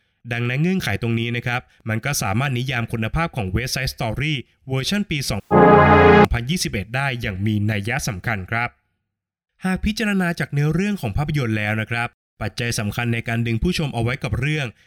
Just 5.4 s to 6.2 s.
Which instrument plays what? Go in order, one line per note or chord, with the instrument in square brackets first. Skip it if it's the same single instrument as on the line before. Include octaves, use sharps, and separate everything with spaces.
[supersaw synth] F2 D3 G#3 G#4